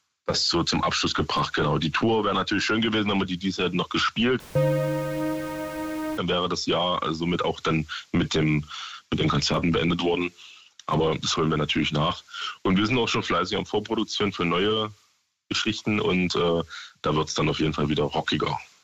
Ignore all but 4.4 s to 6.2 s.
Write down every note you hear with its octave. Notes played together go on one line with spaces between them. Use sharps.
D3 D#4 C5